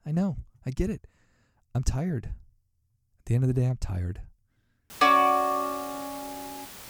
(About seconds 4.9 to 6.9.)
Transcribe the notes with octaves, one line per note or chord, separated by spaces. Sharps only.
C#4 F#4 D5 D6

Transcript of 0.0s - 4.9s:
I know. I get it. I'm tired. At the end of the day, I'm tired.